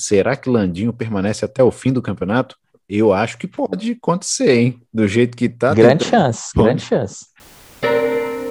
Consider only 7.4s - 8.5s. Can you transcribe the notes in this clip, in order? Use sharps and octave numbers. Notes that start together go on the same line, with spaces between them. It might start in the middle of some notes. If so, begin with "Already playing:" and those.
C4 D4 A#4